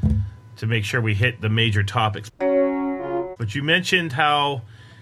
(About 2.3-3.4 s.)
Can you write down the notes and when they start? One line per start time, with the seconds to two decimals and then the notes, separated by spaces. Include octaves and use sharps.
2.40 F#3 C#4
2.98 C#3 F4